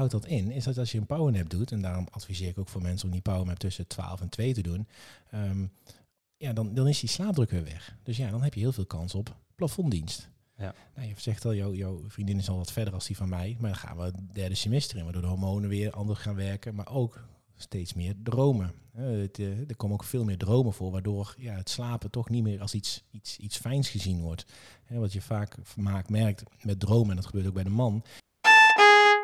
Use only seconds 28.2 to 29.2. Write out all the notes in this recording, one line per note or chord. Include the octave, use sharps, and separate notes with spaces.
A5
G#4